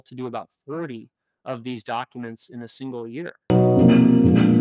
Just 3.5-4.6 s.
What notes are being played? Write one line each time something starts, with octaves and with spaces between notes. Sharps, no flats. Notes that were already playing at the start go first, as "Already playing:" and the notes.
Already playing: B2 F#3 B3 D#4 F#4
C3 F3 A#3
A#2 F3 G#3 B3 D4